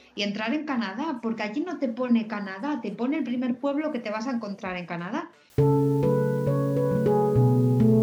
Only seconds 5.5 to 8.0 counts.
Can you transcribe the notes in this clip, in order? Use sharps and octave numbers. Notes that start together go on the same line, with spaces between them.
C#3 A4
F#3 A3 B4
C#3 C#5
B4
F#3 A3
G#4
B2
A3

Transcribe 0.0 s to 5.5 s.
y entrar en Canadá, porque allí no te pone Canadá, te pone el primer pueblo que te vas a encontrar en Canadá